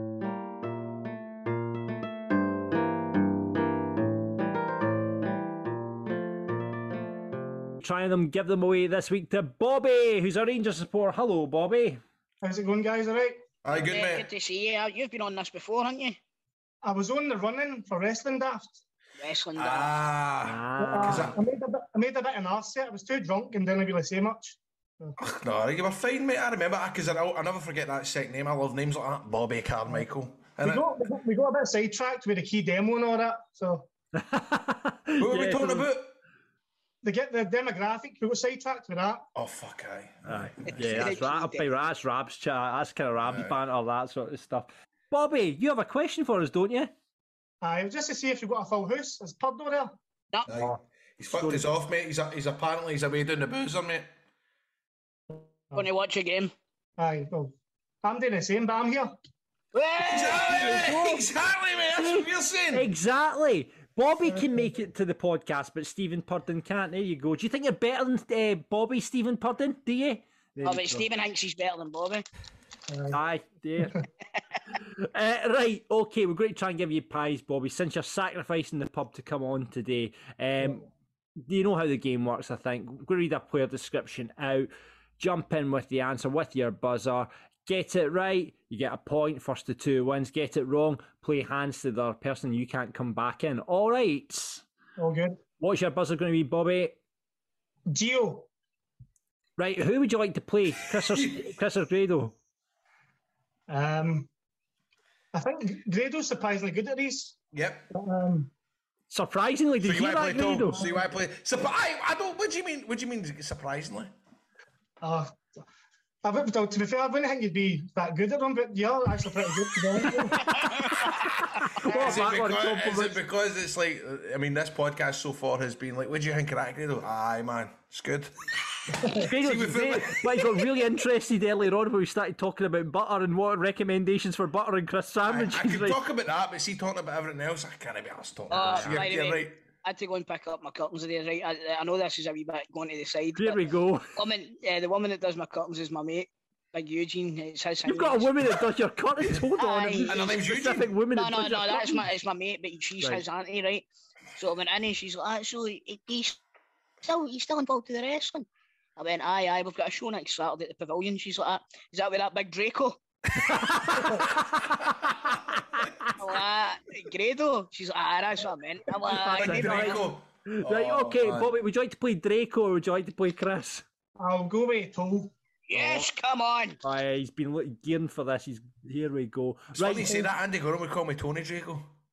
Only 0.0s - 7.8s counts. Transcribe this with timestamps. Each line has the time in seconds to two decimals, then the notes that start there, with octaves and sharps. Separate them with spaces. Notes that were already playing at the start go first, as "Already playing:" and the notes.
Already playing: A2
0.21 G3 A#3
0.63 A#2 E5
1.05 A3
1.46 A#2 F5
1.74 E5
1.88 A3
2.03 E5
2.30 G2 C5
2.72 E3 A#3
3.14 G2
3.55 E3 A#3
3.97 A2
4.39 E3 G3
4.54 A#4
4.68 C5
4.81 A2 D5
5.22 E3 G3
5.65 A#2
6.06 F3 A3
6.48 A#2 D5
6.60 E5
6.73 D5
6.90 F3 A3
7.32 C3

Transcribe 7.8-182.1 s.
try and give them away this week to Bobby, who's a Rangers supporter. Hello, Bobby. How's it going, guys? All right. Aye, good Yeah, mate. good to see you. You've been on this before, haven't you? I was on the running for wrestling daft. Wrestling. daft. Ah, Ah, that- I made a bit, I made a bit of an arse set. I was too drunk and didn't really say much. No, you were fine, mate. I remember because I, I never forget that second name. I love names like that. Bobby Carmichael. We And got, we got we got a bit sidetracked with the key demo and all that. So what were we talking about? they get the demographic. We got sidetracked with that. Oh fuck, aye. Aye. Yeah, that's right. I'll be right. That's Rab's chat. That's kind of Rab's banter, that sort of stuff. Bobby, you have a question for us, don't you? Aye, just to see if you've got a full house. There's Purdo there. Aye. He's fucked us off, mate. He's a, he's apparently he's away doing the boozer, mate. Going to watch a game. Aye, well, I'm doing the same, but I'm here. Exactly, exactly, mate. That's what we're saying. Exactly. Bobby can make it to the podcast, but Stephen Purden can't. There you go. Do you think you're better than uh, Bobby, Stephen Purden? Do you? There Oh, you but go. Stephen thinks he's better than Bobby. Aye, dear. uh, right, okay, we're going to try and give you pies, Bobby. Since you're sacrificing the pub to come on today, um, do you know how the game works? I think we're going to read a player description out, jump in with the answer with your buzzer. Get it right, you get a point. First to two wins. Get it wrong, play hands to the other person. You can't come back in. All right. All good. What's your buzzer going to be, Bobby? Geo. Right, who would you like to play? Chris or, Chris or Grado? Um, I think Grado's surprisingly good at these. Yep. Um, Surprisingly, So did you you want to hear play that, Grado? So you want play? Surpri- I, I don't. What do you mean? What do you mean? Surprisingly? Uh, I would, to be fair, I wouldn't think you'd be that good at them, but you're actually pretty good. To be honest with you. What Is it, about because, is it because it's like? I mean, this podcast so far has been like. What do you think of that, Grado? Aye, man, it's good. Grado, with great. Got really interested earlier on when we started talking about butter and what recommendations for butter and crisp sandwiches. I could right? talk about that, but see, talking about everything else, I can't be asked talking Oh, about. it. You're, the you're right. I had to go and pick up my curtains today, right? I, I know this is a wee bit going to the side. Here but we go. Woman, uh, the woman that does my curtains is my mate, Big Eugene. It's his You've got a woman that does your curtains. Hold on. Aye. And her name's a specific Eugene? woman No, no, no, that's my, it's my mate, but she's Right. his auntie, right? So I went in and she's like, actually, he's still, he's still involved with the wrestling. I went, aye, aye, we've got a show next Saturday at the pavilion. She's like, "Ah, is that with that big Draco? I'm "Ah, Grado? She's like, ah, that's what I meant. I'm like, "Aye, Big Grado." Draco. Right, Oh, okay, man. Bobby, would you like to play Draco or would you like to play Chris? I'll go with Toll. Yes, come on. Aye, he's been gearing for this. He's here we go. It's funny you say that Andy Goram would call me Tony Draco.